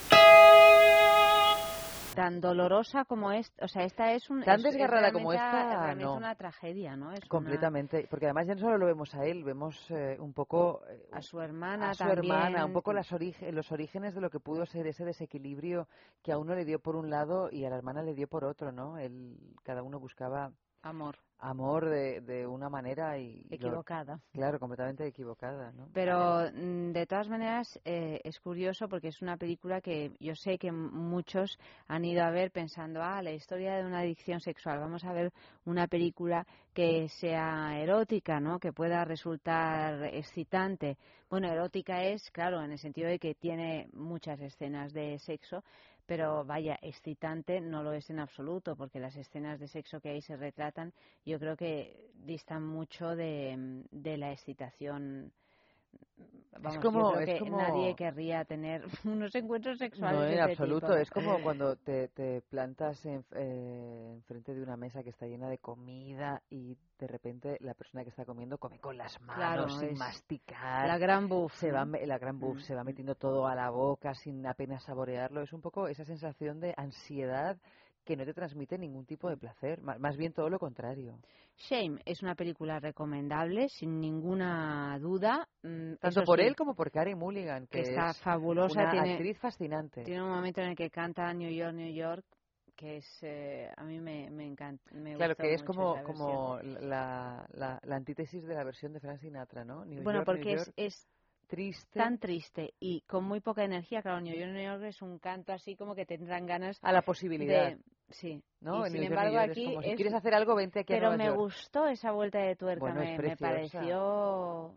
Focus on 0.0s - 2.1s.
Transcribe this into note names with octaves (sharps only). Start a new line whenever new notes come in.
G#4 E5